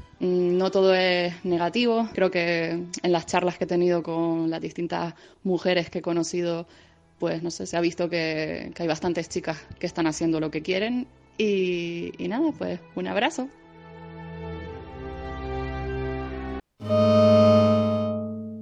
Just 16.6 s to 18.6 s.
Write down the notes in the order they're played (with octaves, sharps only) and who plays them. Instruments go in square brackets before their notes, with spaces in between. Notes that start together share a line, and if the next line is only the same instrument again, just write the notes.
[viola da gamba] G#2 A3 D#5